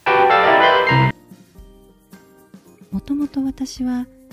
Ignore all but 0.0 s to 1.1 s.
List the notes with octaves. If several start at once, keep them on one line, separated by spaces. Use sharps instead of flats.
F#4 G4 B4 G5 A5
A4 D5 F5 E6 A6
E4 G4 A#4 D5 D#5
B4 B5 C6 G6
C2 A#5 C7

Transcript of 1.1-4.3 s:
もともと私は